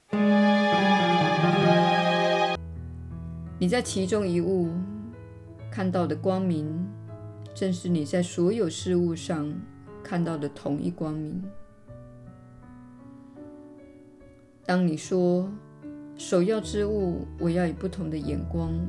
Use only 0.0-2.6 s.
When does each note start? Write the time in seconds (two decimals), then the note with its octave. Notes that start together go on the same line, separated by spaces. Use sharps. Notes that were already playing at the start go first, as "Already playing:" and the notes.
0.13 G#3 G#4 D5 G#5
0.72 F3
0.78 G3
1.00 F3
1.21 D#3
1.43 F3 G4 C5 D#5 G#5
1.53 G3
1.62 F3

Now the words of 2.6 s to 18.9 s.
你在其中一物看到的光明，正是你在所有事物上看到的同一光明。当你说“首要之物，我要以不同的眼光